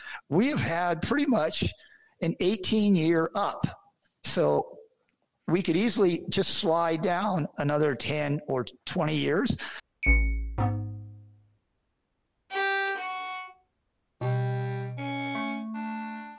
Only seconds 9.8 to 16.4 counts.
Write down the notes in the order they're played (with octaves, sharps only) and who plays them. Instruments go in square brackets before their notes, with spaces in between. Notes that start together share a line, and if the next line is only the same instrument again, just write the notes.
[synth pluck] A1 C#7
G#2 B3
[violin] G4
F#4
[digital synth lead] B2 [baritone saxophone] G3
[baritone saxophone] C#4
[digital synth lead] A3
[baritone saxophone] D4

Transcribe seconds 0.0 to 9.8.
We have had pretty much an 18 year up. So we could easily just slide down another 10 or 20 years.